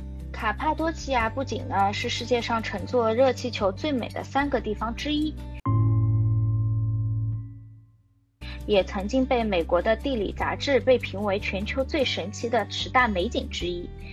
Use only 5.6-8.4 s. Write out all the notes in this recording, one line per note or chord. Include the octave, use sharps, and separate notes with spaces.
G1 F#2 A2 C#4 C6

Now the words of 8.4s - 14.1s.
也曾经被美国的地理杂志被评为全球最神奇的十大美景之一，